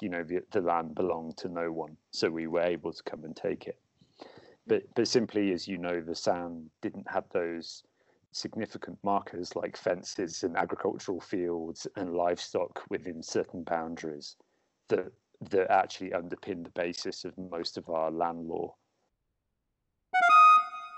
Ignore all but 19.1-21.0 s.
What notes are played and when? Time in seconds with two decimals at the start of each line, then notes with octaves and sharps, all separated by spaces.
20.14 F#5
20.22 F5
20.29 D#6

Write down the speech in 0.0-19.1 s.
You know, the, the land belonged to no one, so we were able to come and take it. But but simply, as you know, the SAN didn't have those significant markers like fences and agricultural fields and livestock within certain boundaries that that actually underpin the basis of most of our land law.